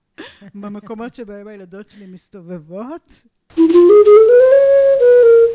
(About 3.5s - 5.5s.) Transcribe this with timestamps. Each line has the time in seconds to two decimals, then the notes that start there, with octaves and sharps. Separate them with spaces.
3.57 E4
3.69 E4
3.73 F4
3.89 G#4
4.05 G#4
4.17 A4
4.29 B4
4.40 C5
4.52 C#5
5.00 B4
5.23 A#4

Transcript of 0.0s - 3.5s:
במקומות שבהם הילדות שלי מסתובבות,